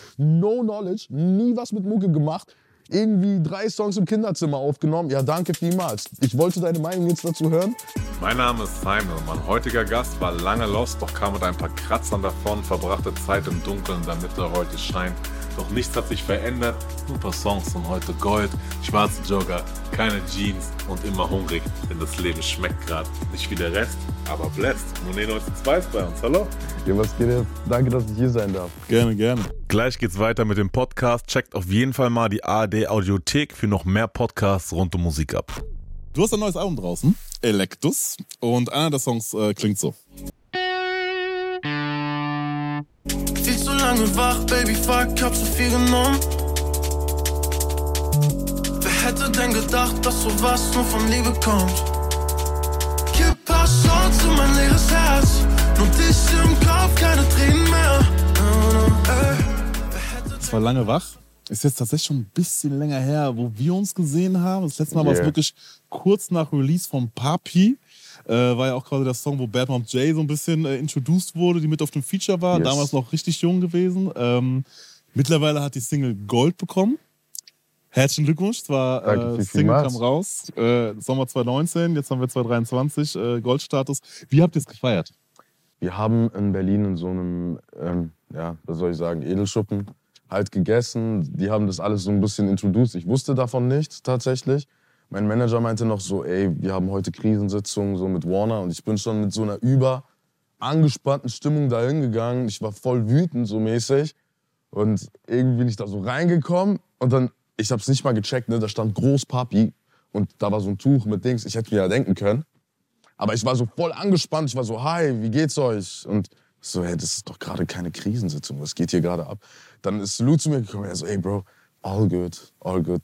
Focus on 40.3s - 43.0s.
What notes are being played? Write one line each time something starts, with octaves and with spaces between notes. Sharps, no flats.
F#4
D3